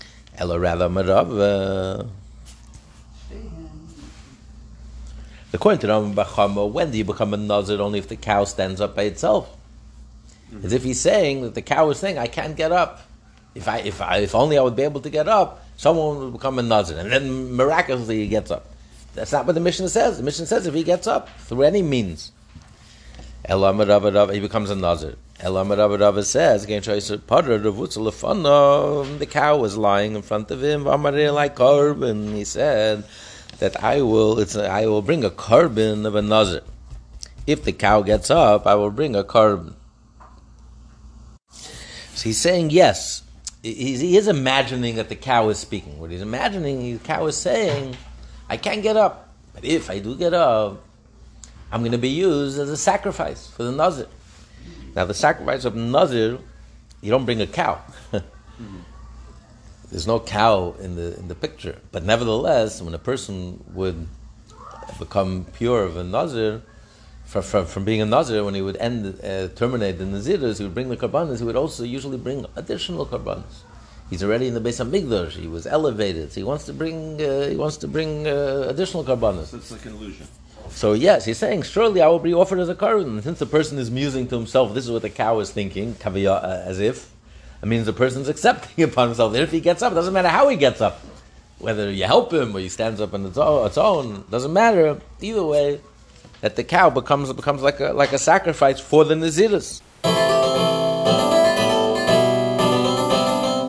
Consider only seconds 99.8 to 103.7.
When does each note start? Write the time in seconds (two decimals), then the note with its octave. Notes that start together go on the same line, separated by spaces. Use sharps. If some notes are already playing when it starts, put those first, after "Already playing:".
100.04 C3 E3 A3 E4
100.16 F4
100.29 G4
100.43 C4
100.55 C3 E3 A3
101.05 A2 G3 B3 C4
101.18 D4
101.31 E4
101.44 F4
101.57 A2 G3 B3 B4
101.70 A4
101.95 F4
102.07 B2 G3 B3 E4
102.59 B2 G3 B3 D4
102.72 B3
102.85 C4
102.97 D4
103.10 C3 G3 B3 C4
103.27 D4
103.43 C4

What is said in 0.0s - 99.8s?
Ella rather marav. According to Rami bar Chama, when do you become a nazir? Only if the cow stands up by itself. Mm-hmm. As if he's saying that the cow is saying, I can't get up. If I, if I, if only I would be able to get up, someone would become a nazir, and then miraculously he gets up. That's not what the Mishnah says. The Mishnah says if he gets up through any means, he becomes a nazir. Elam says, the cow was lying in front of him, like korban. He said that I will, it's I will bring a korban of a nazir. If the cow gets up, I will bring a korban. So he's saying yes, he is imagining that the cow is speaking. What he's imagining, the cow is saying, I can't get up. But if I do get up, I'm going to be used as a sacrifice for the Nazir. Now, the sacrifice of Nazir, you don't bring a cow. There's no cow in the, in the picture. But nevertheless, when a person would become pure of a Nazir, from, from, from being a Nazir, when he would end, uh, terminate the Naziris, he would bring the Karbanas, he would also usually bring additional Karbanas. He's already in the Beis HaMikdash, he was elevated, so he wants to bring, uh, he wants to bring uh, additional Karbanas. So it's like an illusion. So yes, he's saying, surely I will be offered as a korban. Since the person is musing to himself, this is what the cow is thinking, kaviyah, uh, as if, it means the person's accepting upon himself. if he gets up, it doesn't matter how he gets up. Whether you help him or he stands up on its own, doesn't matter. Either way, that the cow becomes becomes like a like a sacrifice for the naziris.